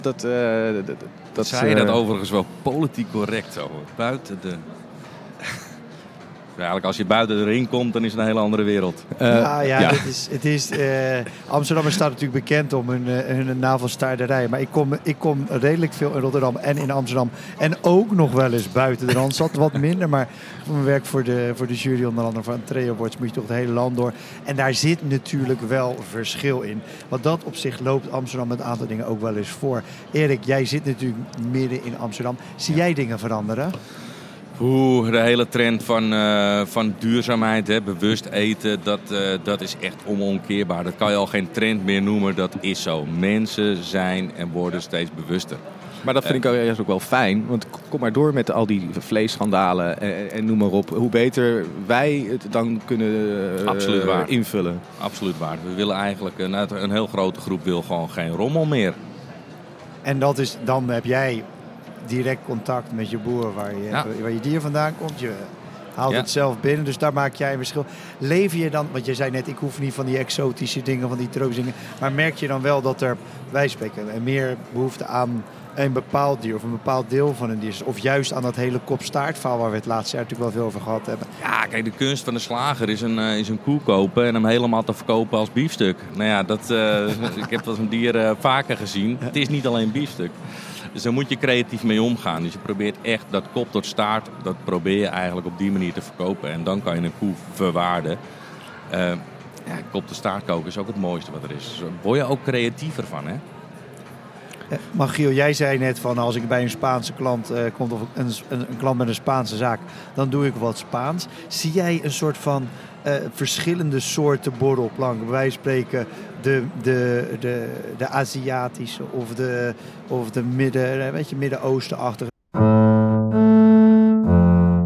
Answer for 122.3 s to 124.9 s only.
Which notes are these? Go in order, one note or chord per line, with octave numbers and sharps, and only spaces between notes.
A2
A3
F2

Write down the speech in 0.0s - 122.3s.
dat, eh, dat, dat Zei je dat overigens wel politiek correct zo? Buiten de... Eigenlijk als je buiten de ring komt, dan is het een hele andere wereld. eh, ja, ja, ja. Het is, het is, eh, Amsterdam staat natuurlijk bekend om hun, eh, hun navelstaarderij. Maar ik kom, ik kom redelijk veel in Rotterdam en in Amsterdam. En ook nog wel eens buiten de Randstad. Wat minder, maar voor mijn werk voor de, voor de jury onder andere van Treo Awards moet je toch het hele land door. En daar zit natuurlijk wel verschil in. Want dat op zich loopt Amsterdam met een aantal dingen ook wel eens voor. Erik, jij zit natuurlijk midden in Amsterdam. Zie jij dingen veranderen? Oeh, de hele trend van, eh, van duurzaamheid, hè, bewust eten, dat, eh, dat is echt onomkeerbaar. Dat kan je al geen trend meer noemen, dat is zo. Mensen zijn en worden steeds bewuster. Maar dat vind ik ook juist ook wel fijn. Want kom maar door met al die vleesschandalen en, en noem maar op. Hoe beter wij het dan kunnen eh, Absoluut waar. invullen. Absoluut waar. We willen eigenlijk, een, een heel grote groep wil gewoon geen rommel meer. En dat is, dan heb jij direct contact met je boer waar je, Ja. waar je dier vandaan komt. Je haalt Ja. het zelf binnen, dus daar maak jij een verschil. Leef je dan, want je zei net, ik hoef niet van die exotische dingen, van die tropische dingen. Maar merk je dan wel dat er, wij spreken, meer behoefte aan een bepaald dier of een bepaald deel van een dier is? Of juist aan dat hele kop-staartverhaal waar we het laatste jaar natuurlijk wel veel over gehad hebben. Ja, kijk, de kunst van de slager is een, eh, is een koe kopen en hem helemaal te verkopen als biefstuk. Nou ja, dat, eh, ik heb dat een dier eh, vaker gezien. Het is niet alleen biefstuk. Dus daar moet je creatief mee omgaan. Dus je probeert echt dat kop tot staart, dat probeer je eigenlijk op die manier te verkopen. En dan kan je een koe verwaarden. Eh, ja, kop tot staart koken is ook het mooiste wat er is. Dus word je ook creatiever van, hè? Eh, Magiel, jij zei net van als ik bij een Spaanse klant kom of een, een, klant met een Spaanse zaak, dan doe ik wat Spaans. Zie jij een soort van verschillende soorten wijze van spreken de, de, de, de Aziatische of de, of de midden, eh, weet je, Midden-Oosten-achtige.